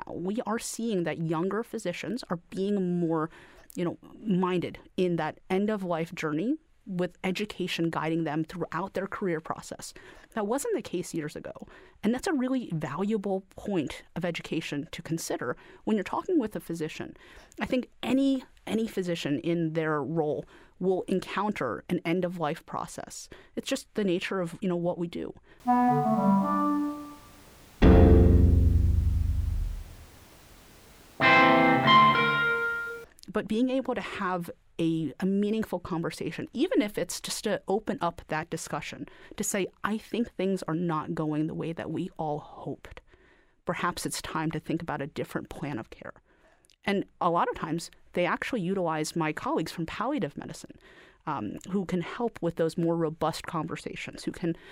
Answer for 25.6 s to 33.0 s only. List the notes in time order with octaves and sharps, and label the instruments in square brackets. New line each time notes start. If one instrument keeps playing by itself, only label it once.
[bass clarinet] B3
D3
A3
G3
D4
[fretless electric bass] D#1 C2 F2
[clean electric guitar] D#2 C3 E3 C5
D2 C6
A#4